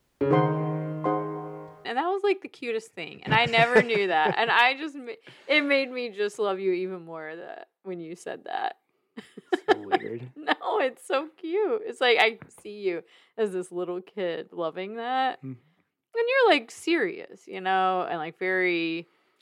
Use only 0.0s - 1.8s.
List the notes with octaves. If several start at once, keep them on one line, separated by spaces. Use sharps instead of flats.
C#3
D#3 D#4 G#4 C5 F#5 C6
D#4 G#4 C5 F#5 C6